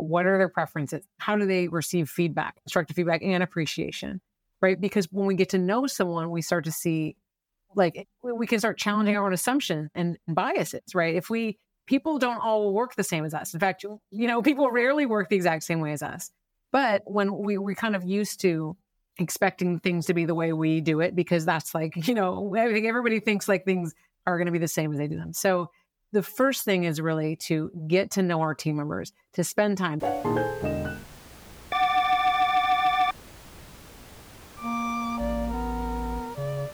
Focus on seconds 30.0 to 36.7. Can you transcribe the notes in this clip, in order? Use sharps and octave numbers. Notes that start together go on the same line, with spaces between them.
D4 B4 C#5 F5 F#5
A#2 D#3 E4 G#4 A5 C6
G#4 A4 C5 G#5 G6
E1 D3 D#5 E7
F#6
F#5 D6 A6
A#3 D6
A1 D5
B3 A#4
C#3 D5